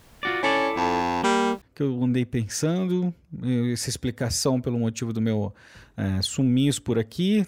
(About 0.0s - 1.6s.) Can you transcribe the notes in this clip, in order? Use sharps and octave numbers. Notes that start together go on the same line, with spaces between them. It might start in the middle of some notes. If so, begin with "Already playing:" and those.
F4 F#4 D5
C#4 E4 A4 D5
F2
G3 A#3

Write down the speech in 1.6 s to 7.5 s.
que eu andei pensando, essa explicação pelo motivo do meu é, sumiço por aqui.